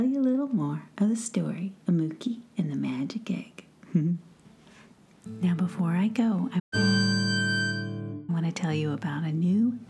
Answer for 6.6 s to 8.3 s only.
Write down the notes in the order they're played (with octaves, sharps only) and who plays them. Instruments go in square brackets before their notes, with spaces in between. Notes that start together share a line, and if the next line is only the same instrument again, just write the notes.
[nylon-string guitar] A2 D3 G3 [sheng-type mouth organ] G6